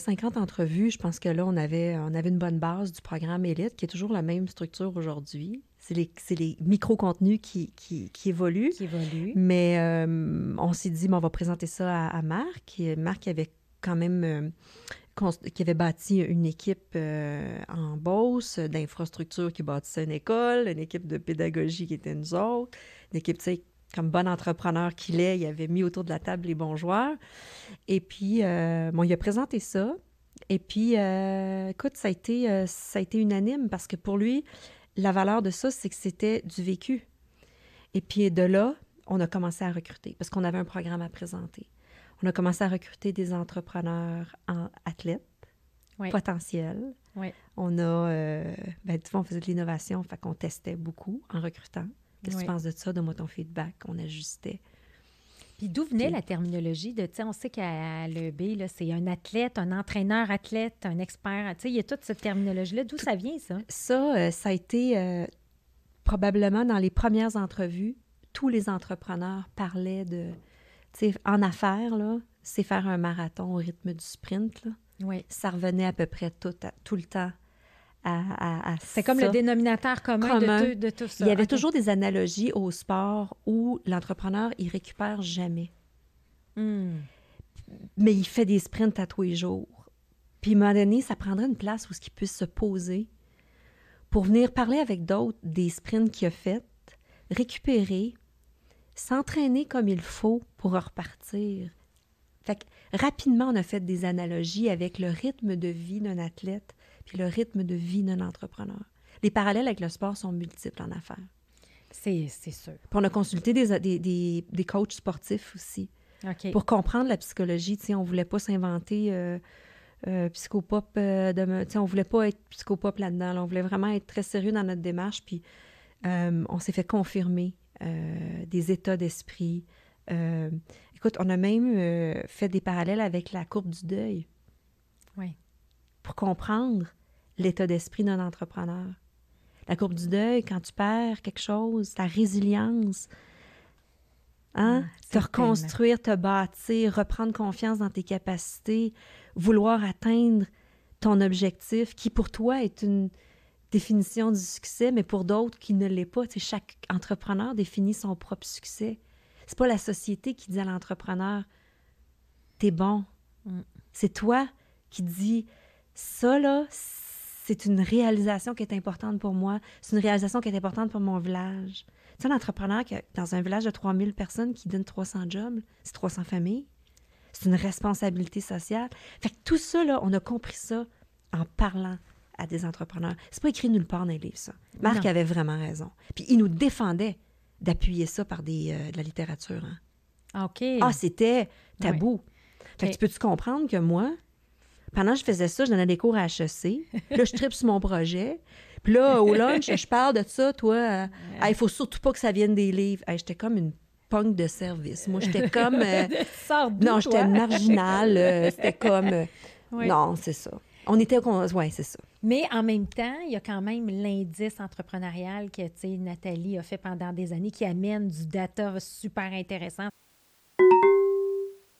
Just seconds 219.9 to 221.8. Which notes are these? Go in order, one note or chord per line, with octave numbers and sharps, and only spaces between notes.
F#4
A#5
G4